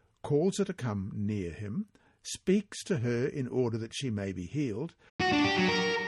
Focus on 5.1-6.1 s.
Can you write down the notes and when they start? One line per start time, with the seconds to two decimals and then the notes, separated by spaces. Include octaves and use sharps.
5.21 F#4
5.32 D4
5.44 G4
5.56 F#3
5.68 A#4